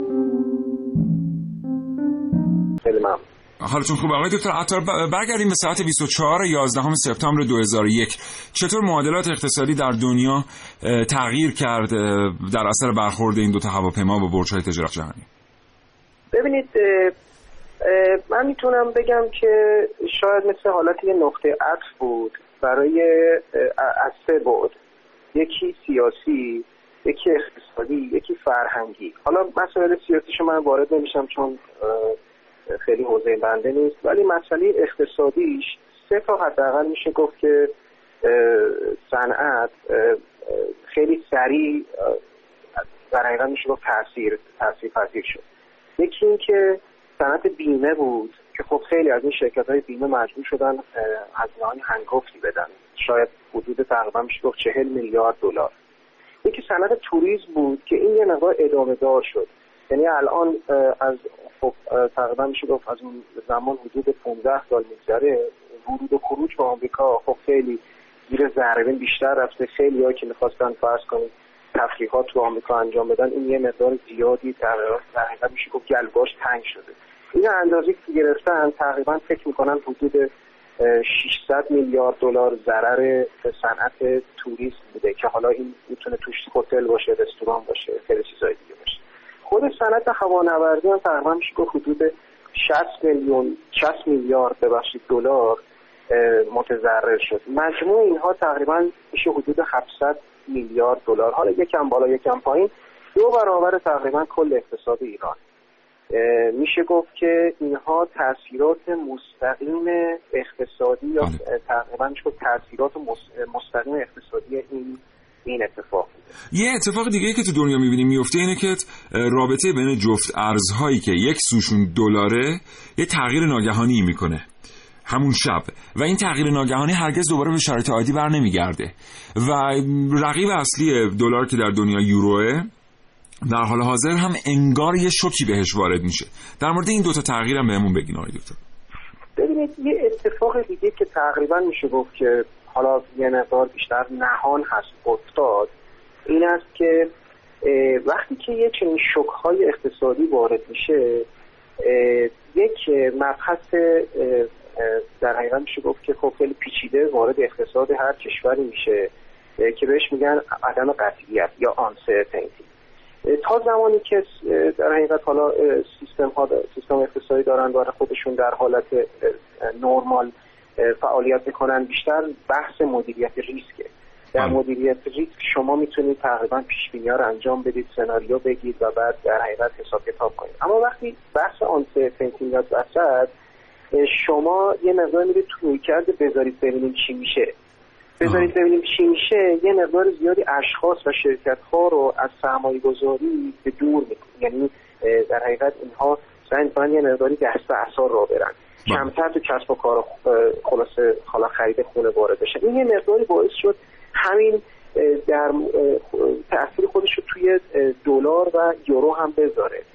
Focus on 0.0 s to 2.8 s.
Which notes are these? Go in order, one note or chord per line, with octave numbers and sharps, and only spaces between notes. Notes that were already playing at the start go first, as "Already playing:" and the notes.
Already playing: C#4 G4
C4
B3
E3 A3 C#4
C4
D4
F3 A#3 C#4 D#4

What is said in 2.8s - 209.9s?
خیلی ممنون. حالتون خوبه؟ آقای دکتر عطار برگردیم به ساعت 24 11 سپتامبر 2001 چطور معادلات اقتصادی در دنیا تغییر کرد در اثر برخورد این دو تا هواپیما با برج‌های تجارت جهانی؟ ببینید من می‌تونم بگم که شاید مثل حالت یه نقطه عطف بود. برای از سه بود یکی سیاسی یکی اقتصادی یکی فرهنگی. حالا مسائل سیاسیشو من وارد نمیشم چون خیلی حوزه بنده نیست. ولی مسئله اقتصادیش سه تا حداقل میشه گفت که صنعت خیلی سریع در حقیقت میشه گفت تاثیر تاثیر پذیر شد. یکی این که صنعت بیمه بود که خب خیلی از این شرکت های بیمه مجبور شدن های هنگفتی بدن. شاید حدود تقریبا میشه گفت چهل میلیارد دلار. یکی صنعت توریسم بود که این یه مقدار ادامه دار شد. یعنی الان از خب تقریبا میشه گفت از اون زمان حدود 15 سال میگذره ورود و خروج به آمریکا خب خیلی زیر ضربه بیشتر رفته. خیلی هایی که می‌خواستن فرض کنید تفریحات تو آمریکا انجام بدن این یه مقدار زیادی در حقیقت میشه گفت گلباش تنگ شده. این اندازه که گرفتن تقریبا فکر می‌کنن حدود 600 میلیارد دلار ضرر صنعت توریسم بوده که حالا این می‌تونه توش هتل باشه رستوران باشه خیلی چیزای دیگه باشه. خود صنعت هوانوردی هم تقریبا میشه گفت حدود 60 میلیون 60 میلیارد ببخشید دلار متضرر شد. مجموع اینها تقریبا میشه حدود 700 میلیارد دلار. حالا یکم بالا یکم پایین. دو برابر تقریبا کل اقتصاد ایران. میشه گفت که اینها تاثیرات مستقیم اقتصادی یا تقریبا میشه تاثیرات مستقیم اقتصادی این این اتفاق یه اتفاق دیگه که تو دنیا می‌بینیم میفته اینه که رابطه بین جفت ارزهایی که یک سوشون دلاره یه تغییر ناگهانی می‌کنه. همون شب. و این تغییر ناگهانی هرگز دوباره به شرایط عادی بر نمیگرده و رقیب اصلی دلار که در دنیا یوروه در حال حاضر هم انگار یه شوکی بهش وارد میشه. در مورد این دوتا تغییر هم بهمون بگین آقای دکتر. ببینید یه اتفاق دیگه که تقریبا میشه گفت که حالا یه مقدار بیشتر نهان هست افتاد این است که وقتی که یه چنین شک های اقتصادی وارد میشه یک مبحث در حقیقت میشه گفت که خب خیلی پیچیده وارد اقتصاد هر کشوری میشه که بهش میگن عدم قطعیت یا آنسرتینتی تا زمانی که در حقیقت حالا سیستم ها سیستم اقتصادی دارن برای خودشون در حالت نرمال فعالیت می‌کنن بیشتر بحث مدیریت ریسکه در بله. مدیریت ریسک شما می‌تونید تقریبا پیش بینی رو انجام بدید سناریو بگید و بعد در حقیقت حساب کتاب کنید. اما وقتی بحث آنسرتینتی میاد وسط شما یه مقدار میرید توی کرده بذارید ببینیم چی میشه. بذارید ببینیم چی میشه. یه مقدار زیادی اشخاص و شرکت ها رو از سرمایه گذاری به دور می‌کنه یعنی در حقیقت اینها سعی می‌کنن یه مقداری دست اثار را برن. بله. کمتر تو کسب و کار خلاصه حالا خرید خونه وارد بشن این یه مقداری باعث شد همین در تاثیر خودش رو توی دلار و یورو هم بذاره.